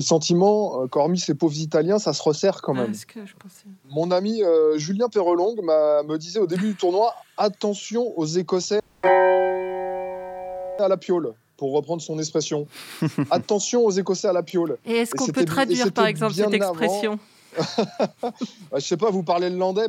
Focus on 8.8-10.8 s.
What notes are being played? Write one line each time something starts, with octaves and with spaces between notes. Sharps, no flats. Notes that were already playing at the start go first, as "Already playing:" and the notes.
F#3 G5 B5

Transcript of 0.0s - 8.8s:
le sentiment euh, qu'hormis ces pauvres Italiens, ça se resserre quand même. Mon ami euh, Julien Perrelong me disait au début du tournoi attention aux Écossais